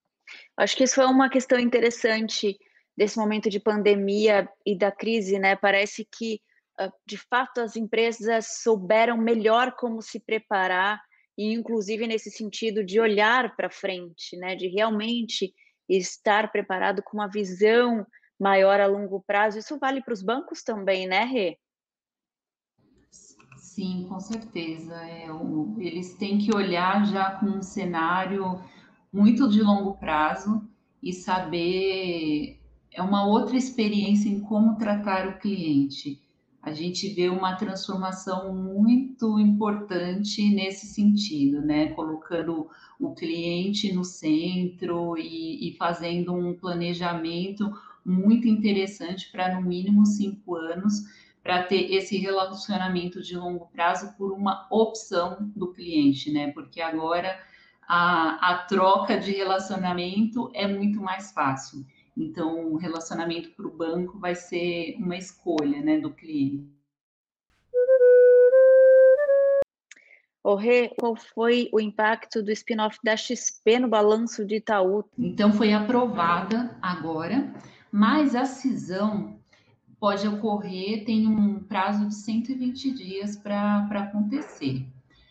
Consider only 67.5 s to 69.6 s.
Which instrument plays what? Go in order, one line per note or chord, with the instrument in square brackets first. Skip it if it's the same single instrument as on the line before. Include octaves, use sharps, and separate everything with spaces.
[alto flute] B4
C5
B4
C5
D5
C#5